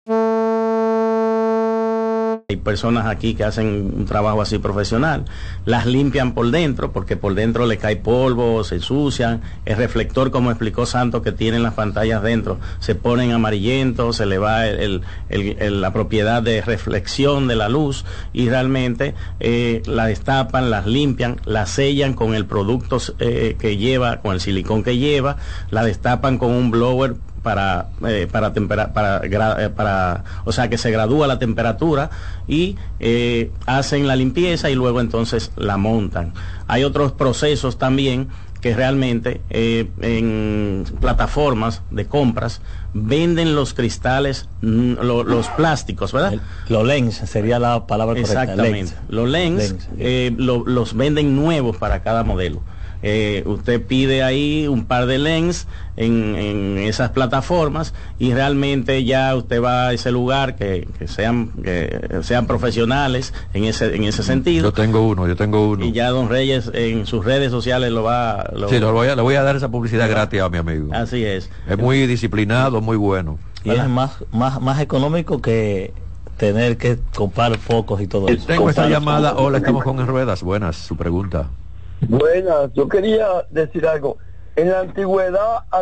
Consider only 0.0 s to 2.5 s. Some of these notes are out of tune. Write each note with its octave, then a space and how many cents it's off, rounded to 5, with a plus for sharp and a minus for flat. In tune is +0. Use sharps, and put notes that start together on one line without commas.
A3 +30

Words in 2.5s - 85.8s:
Hay personas aquí que hacen un trabajo así profesional. Las limpian por dentro, porque por dentro le cae polvo, se ensucian. El reflector, como explicó Santo, que tienen las pantallas dentro, se ponen amarillentos, se le va la propiedad de reflexión de la luz y realmente eh, la destapan, las limpian, la sellan con el producto eh, que lleva, con el silicón que lleva, la destapan con un blower para eh, para tempera- para, gra- eh, para o sea que se gradúa la temperatura y eh, hacen la limpieza y luego entonces la montan hay otros procesos también que realmente eh, en plataformas de compras venden los cristales mm, lo- los plásticos verdad el- los lens sería la palabra correcta. Exactamente. lens. Los lens, eh, lo- los venden nuevos para cada modelo. Eh, usted pide ahí un par de lens en, en, esas plataformas y realmente ya usted va a ese lugar que, que sean que sean profesionales en ese en ese sentido. Yo tengo uno, yo tengo uno. Y ya Don Reyes en sus redes sociales lo va. Lo, sí, lo voy a, le voy a dar esa publicidad gratis a mi amigo. Así es. Es muy disciplinado, muy bueno. Y es más, más, más económico que tener que comprar focos y todo eso. Tengo esta llamada. Hola, estamos con en ruedas. Buenas, su pregunta. Buenas, yo quería decir algo. En la antigüedad a